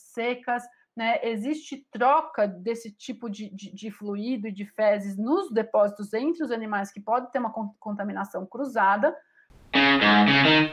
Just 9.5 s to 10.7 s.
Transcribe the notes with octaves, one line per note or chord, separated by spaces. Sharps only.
C#3
G#2
C#3
D#3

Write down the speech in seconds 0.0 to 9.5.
secas, né? Existe troca desse tipo de, de, de fluido e de fezes nos depósitos entre os animais que pode ter uma contaminação cruzada.